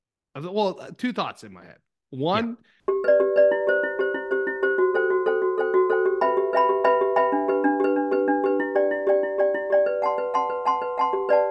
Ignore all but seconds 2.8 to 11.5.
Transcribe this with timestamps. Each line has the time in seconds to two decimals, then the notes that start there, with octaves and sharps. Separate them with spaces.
2.88 G4
3.04 B4 D5
3.20 G4
3.36 B4 D5
3.51 E4
3.67 G4 C5
3.83 E4
3.99 G4 C5
4.14 E4
4.31 G4 C5
4.47 E4
4.63 G4 C5
4.78 F#4
4.94 A4 C5 G5
5.10 F#4
5.26 A4 C5 G5
5.42 F#4
5.58 A4 C5 G5
5.74 F#4
5.90 A4 C5 G5
6.05 G4
6.21 B4 E5 G5 B5
6.37 G4
6.53 B4 E5 G5 B5
6.69 G4
6.84 B4 E5 G5 B5
7.01 G4
7.16 B4 E5 G5 B5
7.32 D4
7.48 G4 B4
7.64 D4
7.80 G4 B4
7.96 D4
8.12 G4 B4
8.28 D4
8.44 G4 B4
8.60 E4
8.75 G4 D5 G5
8.91 E4
9.07 G4 D5 G5
9.23 E4
9.38 G4 D5 G5
9.54 E4
9.70 G4 D5 G5
9.86 B4
10.02 F#5 A5 C6
10.18 B4
10.34 F#5 A5 C6
10.50 B4
10.66 F#5 A5 C6
10.82 B4
10.98 F#5 A5 C6
11.13 G4
11.29 B4 D5 F#5 A5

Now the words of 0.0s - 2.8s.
well, uh, two thoughts in my head. One